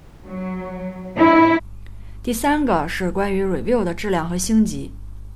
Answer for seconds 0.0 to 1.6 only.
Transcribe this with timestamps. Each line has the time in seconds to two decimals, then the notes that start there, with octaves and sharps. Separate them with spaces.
0.24 F#3
1.17 E4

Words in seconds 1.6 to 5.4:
第三个是关于 review 的质量和星级，